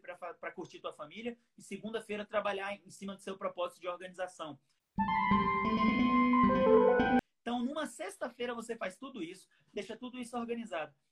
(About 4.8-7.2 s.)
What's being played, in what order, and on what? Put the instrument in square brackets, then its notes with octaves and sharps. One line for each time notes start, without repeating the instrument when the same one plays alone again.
[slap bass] G3 [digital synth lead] A5
[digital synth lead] C6
B5
[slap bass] G3 [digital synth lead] C6
[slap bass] A3 [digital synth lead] C6
[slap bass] A3
B3
B3
[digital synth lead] B5
[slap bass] G3
[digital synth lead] C5
[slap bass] B3
[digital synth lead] A4
B4
F#5
[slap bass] B3 [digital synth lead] G5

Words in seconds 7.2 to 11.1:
Então, numa sexta-feira você faz tudo isso, deixa tudo isso organizado.